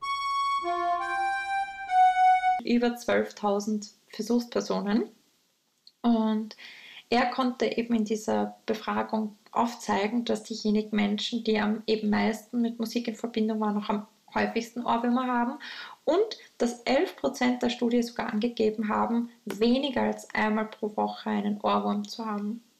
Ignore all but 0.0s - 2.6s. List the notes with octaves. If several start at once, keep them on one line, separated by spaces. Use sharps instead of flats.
C#6
F4
G5
F#5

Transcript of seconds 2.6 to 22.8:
über 12.000 Versuchspersonen. Und er konnte eben in dieser Befragung aufzeigen, dass diejenigen Menschen, die am eben meisten mit Musik in Verbindung waren, auch am häufigsten Ohrwürmer haben und dass 11% der Studie sogar angegeben haben, weniger als einmal pro Woche einen Ohrwurm zu haben.